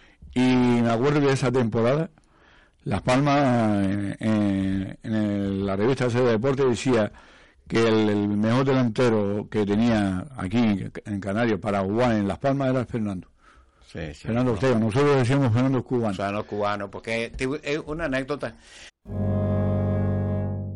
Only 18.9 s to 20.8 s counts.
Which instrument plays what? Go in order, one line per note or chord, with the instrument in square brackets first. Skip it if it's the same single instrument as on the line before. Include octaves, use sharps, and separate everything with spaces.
[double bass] G1 G#3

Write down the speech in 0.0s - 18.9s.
Y me acuerdo que esa temporada, Las Palmas, en, en- en el- la revista esa de deporte decía que el, el mejor delantero que tenía aquí en Canarias para jugar en Las Palmas era Fernando. Sí, sí. Fernando Ortega, nosotros decíamos Fernando Cubano. O sea, no cubano, porque es una anécdota